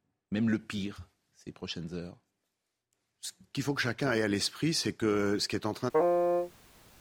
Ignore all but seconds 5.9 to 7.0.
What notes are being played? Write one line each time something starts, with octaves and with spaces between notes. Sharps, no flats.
D#3
F3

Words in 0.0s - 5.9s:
même le pire ces prochaines heures. Ce qu'il faut que chacun ait à l'esprit, c'est que ce qui est en train